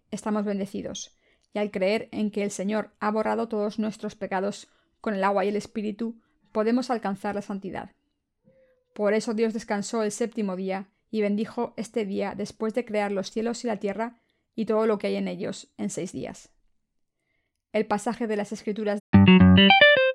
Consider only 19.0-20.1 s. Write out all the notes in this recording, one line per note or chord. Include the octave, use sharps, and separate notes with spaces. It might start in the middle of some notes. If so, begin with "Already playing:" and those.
G2
F#3
F#2
G3
G5
D5
C5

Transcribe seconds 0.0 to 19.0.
estamos bendecidos, y al creer en que el Señor ha borrado todos nuestros pecados con el agua y el Espíritu, podemos alcanzar la santidad. Por eso Dios descansó el séptimo día y bendijo este día después de crear los cielos y la tierra y todo lo que hay en ellos en seis días. El pasaje de las Escrituras